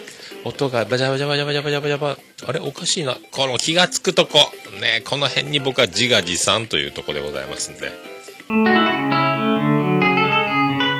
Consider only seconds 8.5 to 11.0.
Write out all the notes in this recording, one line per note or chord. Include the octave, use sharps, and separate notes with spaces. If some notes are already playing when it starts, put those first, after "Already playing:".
Already playing: A3
G#3 F#4
E4
F#4
C#3
C#4 E4
A3
D3
F#3
C#3 G#4
A4
G#3
A4
C#3 G#4
C#3
B4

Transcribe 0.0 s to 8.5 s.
音がバジャバジャバジャバジャバジャバジャバ。あれおかしいな。この気がつくとこ。ね、この辺に僕は自画自賛というとこでございますんで。